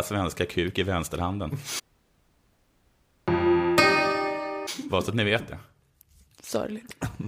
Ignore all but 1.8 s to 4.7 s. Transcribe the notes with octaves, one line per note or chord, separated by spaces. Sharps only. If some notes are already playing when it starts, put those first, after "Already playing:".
F2
D#4 G4 D5